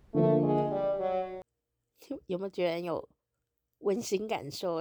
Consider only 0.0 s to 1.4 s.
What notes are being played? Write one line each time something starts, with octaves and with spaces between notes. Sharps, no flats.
D3 F3 A3 A#3
G#3
G3
F#3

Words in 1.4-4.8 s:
有没有觉得有温馨感受？